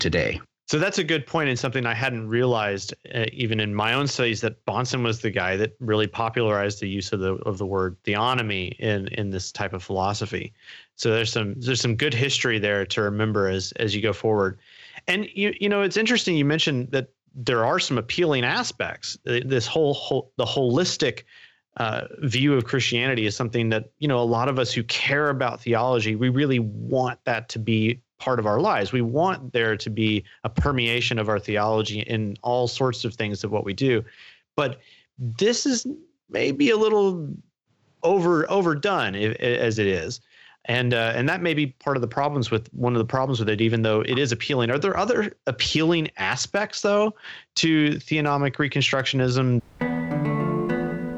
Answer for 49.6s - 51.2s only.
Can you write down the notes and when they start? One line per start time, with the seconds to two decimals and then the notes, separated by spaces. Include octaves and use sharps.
49.81 E2 B3
50.11 D3
50.25 A3
50.40 F3
50.69 E2 B3